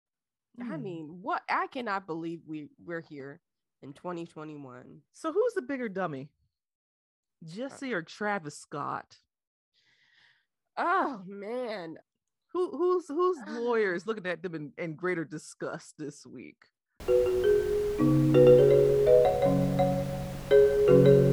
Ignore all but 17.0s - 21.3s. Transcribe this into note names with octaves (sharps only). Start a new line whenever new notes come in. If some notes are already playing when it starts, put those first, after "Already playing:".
F#4 B4
F#4
G#4
C#3 B3 D#4
F#4 B4
F#4 B4
G#4 C#5
G#4 C#5
B4 D#5
C#5 F#5
C#3 F#3 C#4 C#5 F#5
C#5 F#5
G#4 C#5
C#3 F#3 C#4 F#4 B4
G#4 C#5